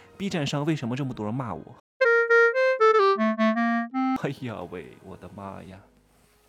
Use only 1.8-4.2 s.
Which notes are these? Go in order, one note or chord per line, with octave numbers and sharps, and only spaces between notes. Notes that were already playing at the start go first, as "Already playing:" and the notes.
C5
A#4
A#4
C5
A4
A4
G4
A3
A3
A#3
C4